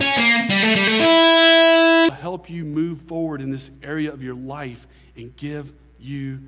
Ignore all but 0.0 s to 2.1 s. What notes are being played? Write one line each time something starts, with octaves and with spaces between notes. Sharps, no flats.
C#4
A#3
G3
A3
G3
A3
E4